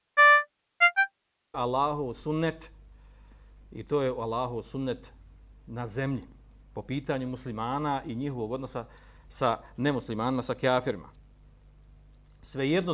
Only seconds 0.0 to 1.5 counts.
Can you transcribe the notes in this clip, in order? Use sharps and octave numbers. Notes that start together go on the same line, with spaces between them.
D5
F5
G5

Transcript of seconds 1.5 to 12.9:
Allahov sunnet i to je Allahov sunnet na zemlji po pitanju muslimana i njihovog odnosa sa nemuslimanima, sa kafirima. Svejedno